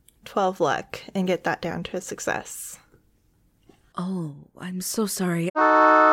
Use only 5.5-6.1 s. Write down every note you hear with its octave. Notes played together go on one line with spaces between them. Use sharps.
D#4 F#4 A4